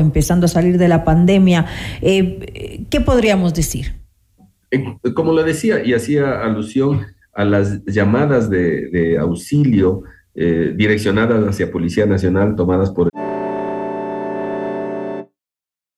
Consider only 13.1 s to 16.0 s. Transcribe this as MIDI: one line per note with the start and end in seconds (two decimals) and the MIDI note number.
13.16 15.20 48
13.16 15.20 54
13.16 15.20 57
13.16 15.20 62
13.16 15.20 81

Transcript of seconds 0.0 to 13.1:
empezando a salir de la pandemia, eh, ¿qué podríamos decir? Como lo decía y hacía alusión a las llamadas de auxilio, eh, direccionadas hacia Policía Nacional tomadas por